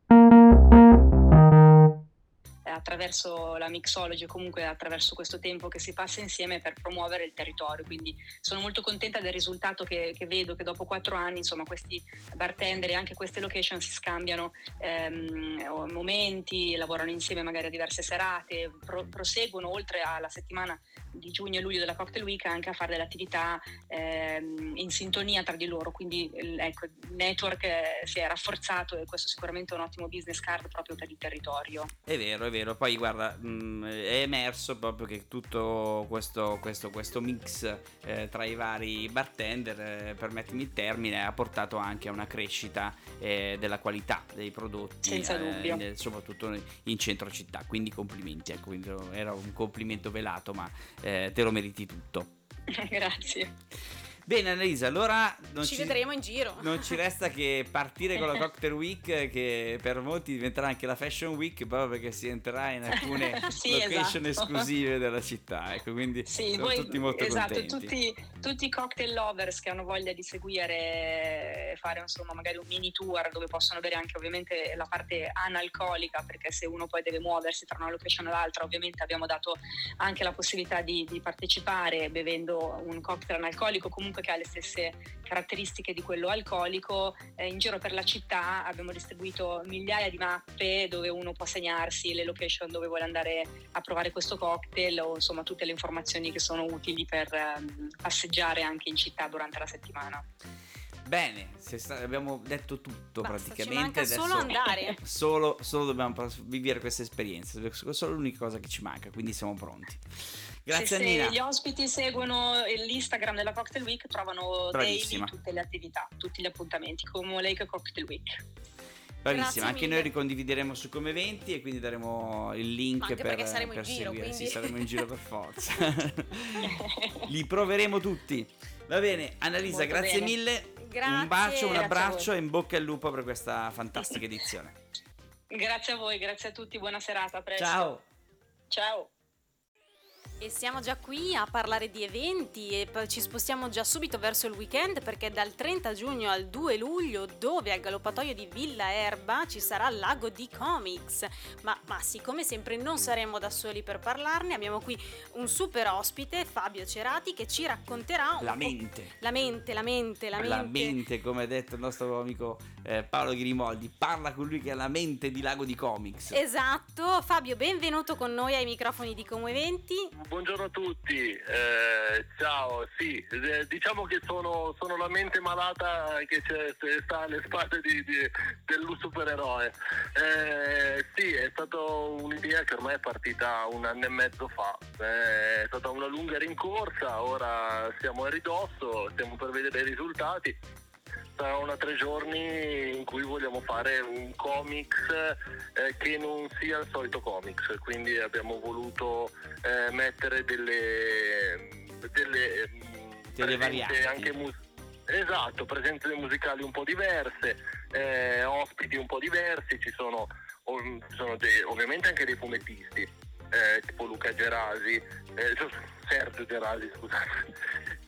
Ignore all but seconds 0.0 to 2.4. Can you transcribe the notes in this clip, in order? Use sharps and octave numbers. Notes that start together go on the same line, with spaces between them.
A#3
A#3
C2
A#3
C2
C2
D#3
D#3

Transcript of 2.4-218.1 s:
eh, attraverso la mixology comunque attraverso questo tempo che si passa insieme per promuovere il territorio. Quindi sono molto contenta del risultato che, che vedo, che dopo quattro anni insomma, questi bartender e anche queste location si scambiano ehm, momenti, lavorano insieme magari a diverse serate, pro, proseguono oltre alla settimana di giugno e luglio della Cocktail Week anche a fare delle attività ehm, in sintonia tra di loro. Quindi ecco, il network eh, si è rafforzato e questo sicuramente è un ottimo business card proprio per il territorio. È vero, è vero. Poi guarda, mh, mm, è emerso proprio che tutto questo, questo, questo mix eh, tra i vari bartender, eh, permettimi il termine, ha portato anche a una crescita eh, della qualità dei prodotti, Senza eh, dubbio. Nel, soprattutto in centro città. Quindi complimenti, ecco, quindi era un complimento velato, ma eh, te lo meriti tutto. Grazie. Bene Annalisa, allora ci, ci, vedremo in giro. Non ci resta che partire con la Cocktail Week che per molti diventerà anche la Fashion Week proprio perché si entrerà in alcune sì, location esatto. esclusive della città. Ecco, quindi sì, sono voi, tutti molto esatto, contenti. Tutti, tutti i cocktail lovers che hanno voglia di seguire fare insomma magari un mini tour dove possono avere anche ovviamente la parte analcolica perché se uno poi deve muoversi tra una location e l'altra ovviamente abbiamo dato anche la possibilità di, di partecipare bevendo un cocktail analcolico comunque comunque che ha le stesse caratteristiche di quello alcolico. Eh, in giro per la città abbiamo distribuito migliaia di mappe dove uno può segnarsi le location dove vuole andare a provare questo cocktail o insomma tutte le informazioni che sono utili per eh, passeggiare anche in città durante la settimana. Bene, sta- abbiamo detto tutto Basta, praticamente. Ci manca solo andare. Solo, solo dobbiamo vivere questa esperienza. È solo l'unica cosa che ci manca, quindi siamo pronti. Grazie se, Annina. Se gli ospiti seguono l'Instagram della Cocktail Week trovano Bravissima. daily tutte le attività, tutti gli appuntamenti come Lake Cocktail Week. Bravissima, anche noi ricondivideremo su Come Eventi e quindi daremo il link anche per, saremo in per giro, quindi. Sì, saremo in giro per forza. Li proveremo tutti. Va bene, Annalisa, Molto grazie bene. mille. Grazie. Un bacio, un abbraccio e in bocca al lupo per questa fantastica edizione. Grazie a voi, grazie a tutti, buona serata, a presto. Ciao. Ciao. E siamo già qui a parlare di eventi e ci spostiamo già subito verso il weekend perché dal 30 giugno al 2 luglio dove al galoppatoio di Villa Erba ci sarà Lago di Comics. Ma, ma sì, come sempre non saremo da soli per parlarne, abbiamo qui un super ospite, Fabio Cerati, che ci racconterà La mente. La mente, la mente, la mente. La mente, come ha detto il nostro amico eh, Paolo Grimoldi, parla con lui che ha la mente di Lago di Comics. Esatto, Fabio, benvenuto con noi ai microfoni di Como Eventi. Buongiorno a tutti, eh, ciao, sì, eh, diciamo che sono, sono la mente malata che sta alle spalle di, di- del supereroe. Eh, sì, è stata un'idea che ormai è partita un anno e mezzo fa, Eh, è stata una lunga rincorsa, ora siamo a ridosso, stiamo per vedere i risultati. Sarà una tre giorni in cui vogliamo fare un comics eh, che non sia il solito comics, quindi abbiamo voluto eh, mettere delle, delle, mm, Delle varianti. anche mus- esatto, presenze musicali un po' diverse, eh, ospiti un po' diversi, ci sono, ov- ci sono dei- ovviamente anche dei fumettisti, eh, tipo Luca Gerasi, eh, Sergio Gerasi, scusate.